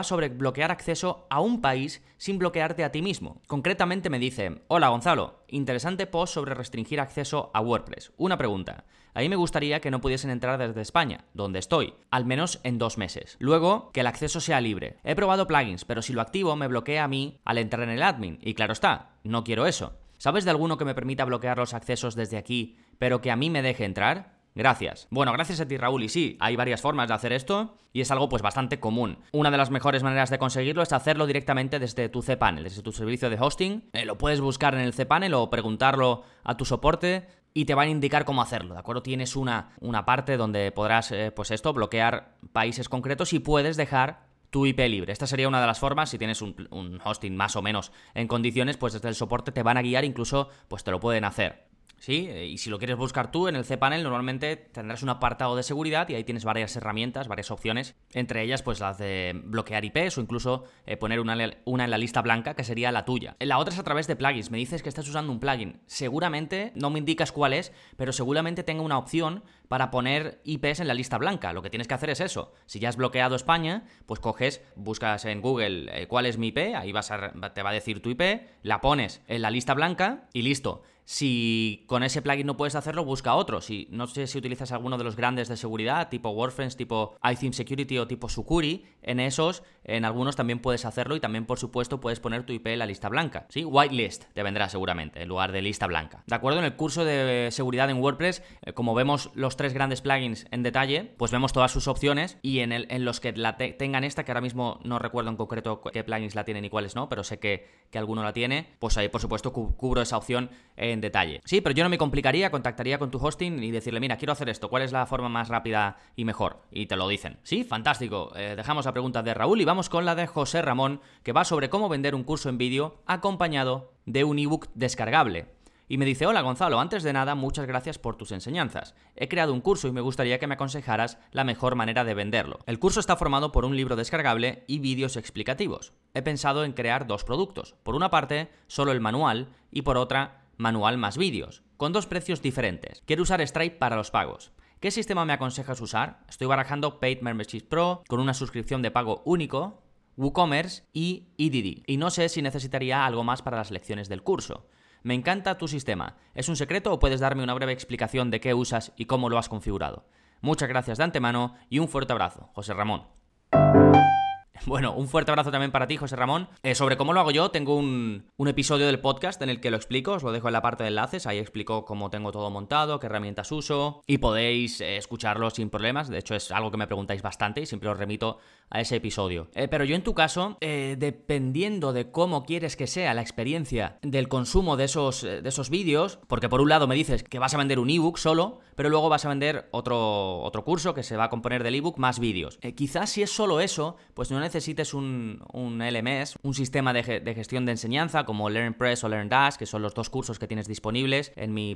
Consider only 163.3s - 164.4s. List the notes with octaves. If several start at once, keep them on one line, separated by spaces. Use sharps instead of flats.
G1 E5
G2 D3 C4
G5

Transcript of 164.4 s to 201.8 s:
Bueno, un fuerte abrazo también para ti, José Ramón. Eh, sobre cómo lo hago yo, tengo un, episodio del podcast en el que lo explico, os lo dejo en la parte de enlaces, ahí explico cómo tengo todo montado, qué herramientas uso, y podéis eh, escucharlo sin problemas, de hecho es algo que me preguntáis bastante y siempre os remito a ese episodio. Eh, pero yo en tu caso, dependiendo de cómo quieres que sea la experiencia del consumo de esos, de esos vídeos, porque por un lado me dices que vas a vender un ebook solo, pero luego vas a vender otro, otro curso que se va a componer del ebook más vídeos. quizás si es solo eso, pues no necesites un, LMS, un sistema de, gestión de enseñanza como LearnPress o LearnDash, que son los dos cursos que tienes disponibles en mi